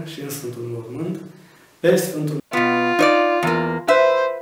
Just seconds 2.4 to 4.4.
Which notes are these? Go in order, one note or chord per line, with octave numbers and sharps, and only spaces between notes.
B2 B3 F4
D#4 C#5 D5
E2 A#3
B4 C5 E5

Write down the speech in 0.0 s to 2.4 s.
și în Sfântul Mormânt. Pe Sfântul